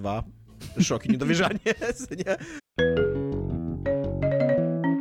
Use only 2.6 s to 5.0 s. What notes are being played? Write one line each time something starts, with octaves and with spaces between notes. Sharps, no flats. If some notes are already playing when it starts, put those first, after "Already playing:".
E2 B4
F#1 G#4
C#3
F#1
E2
F#1
C#3 C#5
F#1
C#3 D#5
C#5
B3 D#5
C#5
E3
C#4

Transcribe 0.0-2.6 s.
2, szok i niedowierzanie. nie?